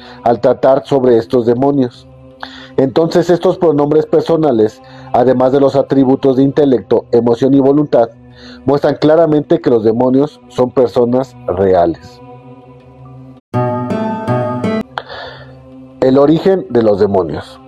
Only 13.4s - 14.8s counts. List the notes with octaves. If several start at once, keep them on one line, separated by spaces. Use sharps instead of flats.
B2
A3
B2
A3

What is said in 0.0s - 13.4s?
al tratar sobre estos demonios. Entonces estos pronombres personales, además de los atributos de intelecto, emoción y voluntad, muestran claramente que los demonios son personas reales.